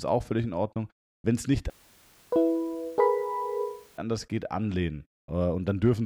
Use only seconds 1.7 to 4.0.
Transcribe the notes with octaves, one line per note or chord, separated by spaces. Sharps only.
E4 B4
G#4 A#4 B4 B5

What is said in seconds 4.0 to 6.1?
anders geht, anlehnen. Äh, und dann dürfen